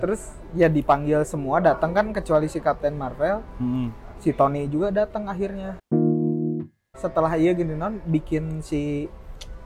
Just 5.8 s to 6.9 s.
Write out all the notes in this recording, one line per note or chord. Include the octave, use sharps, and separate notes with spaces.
D#3 A#3 D#4 F4